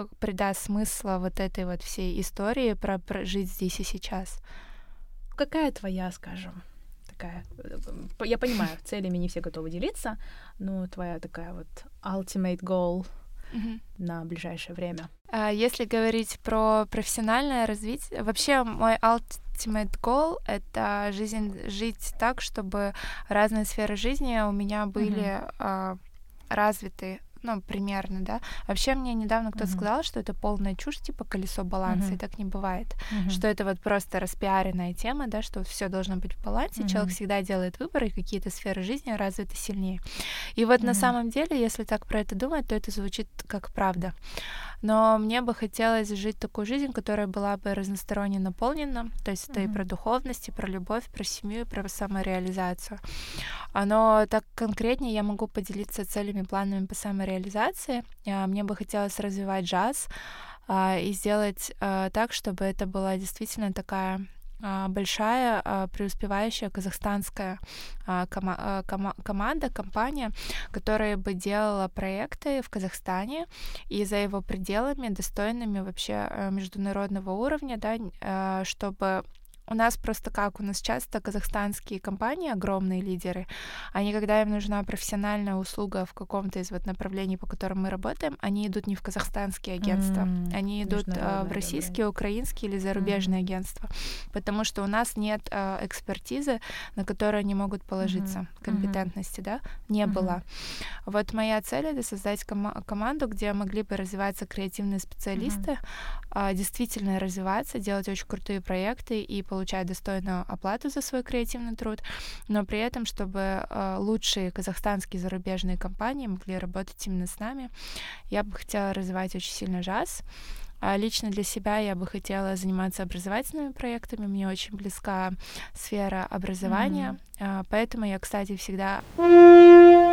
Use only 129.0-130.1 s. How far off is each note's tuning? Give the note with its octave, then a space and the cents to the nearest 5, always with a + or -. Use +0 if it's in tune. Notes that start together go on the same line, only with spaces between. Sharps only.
F4 -10